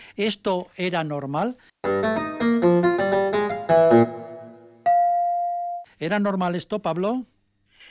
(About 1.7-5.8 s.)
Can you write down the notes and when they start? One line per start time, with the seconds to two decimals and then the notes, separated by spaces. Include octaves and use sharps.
1.84 G2
2.03 A3
2.16 D#4
2.40 A#3
2.62 F3
2.83 F4
2.99 G3
3.12 G3
3.33 G#3
3.50 F5
3.69 E3
3.91 A#2
4.86 F5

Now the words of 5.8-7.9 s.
¿Era normal esto, Pablo?